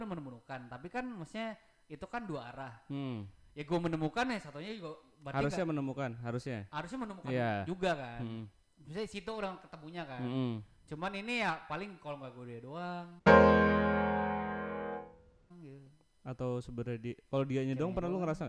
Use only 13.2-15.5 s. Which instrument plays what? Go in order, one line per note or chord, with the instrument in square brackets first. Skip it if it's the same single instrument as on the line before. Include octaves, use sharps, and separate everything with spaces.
[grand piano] E2 G#3 A#4 C5 C#5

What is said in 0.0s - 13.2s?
udah menemukan tapi kan maksudnya itu kan dua arah Hmm. ya gue menemukan ya satunya juga Harusnya nggak- menemukan, harusnya. harusnya menemukan Iya. juga kan Hmm. misalnya situ orang ketemunya kan Mm-mm. Cuman ini ya paling kalau nggak gue dia doang